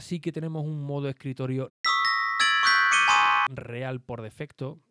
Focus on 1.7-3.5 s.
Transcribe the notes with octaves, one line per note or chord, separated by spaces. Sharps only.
C#6 D#6 E6 B6
A#6
E6 G#6 A6 D7 F#7
C#6 D#6 F#6 G6 B6
D6 C#7 D#7 G7
G#5 A#5 C6 C#6 D#6 D#7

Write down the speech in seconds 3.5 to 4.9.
real por defecto.